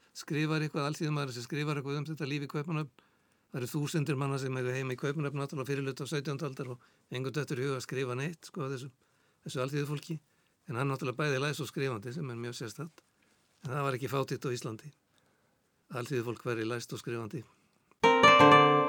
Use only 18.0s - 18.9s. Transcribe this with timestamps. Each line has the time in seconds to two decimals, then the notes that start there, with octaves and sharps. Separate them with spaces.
18.03 C4 A#4
18.23 C5 D5
18.39 D3 C5
18.51 D5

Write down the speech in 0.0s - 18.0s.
skrifar eitthvað allþýðum maður sem skrifar eitthvað um þetta lífi í Kaupanöfn það eru þúsundir manna sem hefur heima í Kaupanöfn náttúrulega fyrirlut á 17. aldar og engur döttur huga að skrifa neitt sko þessu, þessu allþýðu fólki en hann náttúrulega bæði læs og skrifandi sem er mjög sérstætt en það var ekki fátitt á Íslandi. Allþýðu fólk væri læst og skrifandi